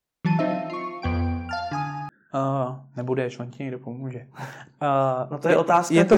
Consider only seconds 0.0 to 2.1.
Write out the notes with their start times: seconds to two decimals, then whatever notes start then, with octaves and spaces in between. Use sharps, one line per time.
0.25 E3 F#3 A5 D#7
0.39 C4 D#4 F4 E5
0.70 F4 C#6
1.02 F2 B3 G5 D7
1.49 F5 A5 F6
1.71 D3 G#5 D#6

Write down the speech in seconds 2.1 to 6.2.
Uh, nebudeš, on ti někdo pomůže. Uh, no to je otázka je to...